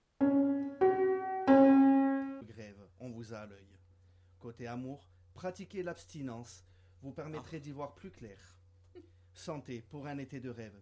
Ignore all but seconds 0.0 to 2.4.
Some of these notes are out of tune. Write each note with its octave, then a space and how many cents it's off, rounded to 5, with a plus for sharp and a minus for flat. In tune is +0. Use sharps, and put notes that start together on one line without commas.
C#4 +10
F#4 +40
C#4 -35